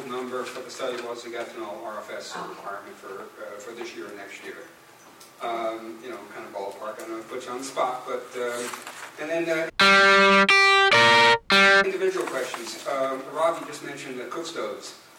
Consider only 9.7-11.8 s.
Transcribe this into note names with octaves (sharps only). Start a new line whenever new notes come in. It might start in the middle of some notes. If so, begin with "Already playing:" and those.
G3
G4
A#4 D5
G3